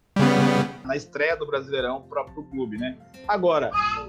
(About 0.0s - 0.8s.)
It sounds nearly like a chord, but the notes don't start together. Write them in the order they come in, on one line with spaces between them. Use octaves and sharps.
G3 C#3 B3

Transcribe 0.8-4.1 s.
na estreia do Brasileirão para o clube, né? Agora,